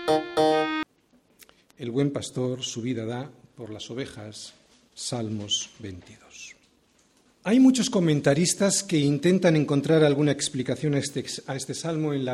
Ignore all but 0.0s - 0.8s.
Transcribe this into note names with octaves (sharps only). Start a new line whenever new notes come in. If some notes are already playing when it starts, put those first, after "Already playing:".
Already playing: F4
D#3
D#3
D#4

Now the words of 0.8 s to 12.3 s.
El buen pastor su vida da por las ovejas. Salmos 22. Hay muchos comentaristas que intentan encontrar alguna explicación a este, a este, salmo en la